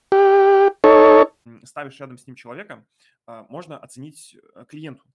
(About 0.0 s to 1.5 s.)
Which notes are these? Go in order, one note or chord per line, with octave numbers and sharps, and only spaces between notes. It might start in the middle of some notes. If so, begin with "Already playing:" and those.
G4
D#4 A4 C#5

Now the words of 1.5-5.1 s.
ставишь рядом с ним человека, а, можно оценить э, клиенту.